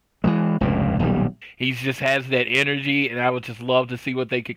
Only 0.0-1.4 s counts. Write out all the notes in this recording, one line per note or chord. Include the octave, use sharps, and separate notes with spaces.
E3 F#3 G#3
F1 C#2 G2 A#2
D#1 B1 B2 G3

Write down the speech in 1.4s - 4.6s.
He just has that energy, and I would just love to see what they could